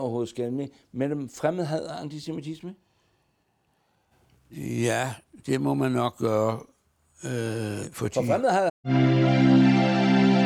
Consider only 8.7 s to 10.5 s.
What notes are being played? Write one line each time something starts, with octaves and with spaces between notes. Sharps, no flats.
C3 G3 C4 E4 F5
G5
A5
F5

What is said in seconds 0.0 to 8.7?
overhovedet skælne, mellem fremmedhed og antisemitisme? Ja, det må man nok gøre. Øh, for, for fremmedhed